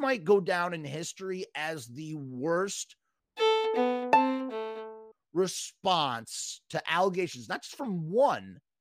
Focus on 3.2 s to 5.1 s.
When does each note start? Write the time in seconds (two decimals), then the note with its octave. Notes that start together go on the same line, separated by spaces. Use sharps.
3.38 A4
3.76 B3
4.13 C4 A5
4.51 A3